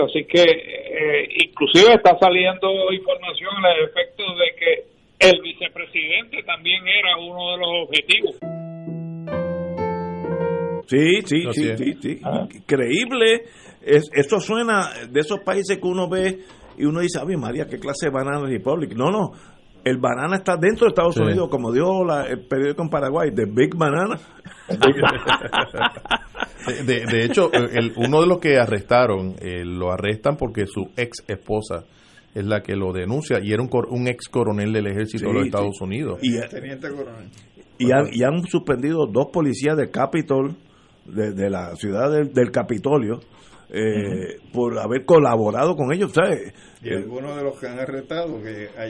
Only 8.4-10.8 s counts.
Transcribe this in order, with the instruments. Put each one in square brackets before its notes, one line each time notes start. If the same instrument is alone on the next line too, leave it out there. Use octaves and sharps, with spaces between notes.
[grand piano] E3 E5
E3
D5
F2 C5
F2 A4
E3 A#4
C5
A#4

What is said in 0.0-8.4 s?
Así que eh, inclusive está saliendo información al efecto de que el vicepresidente también era uno de los objetivos.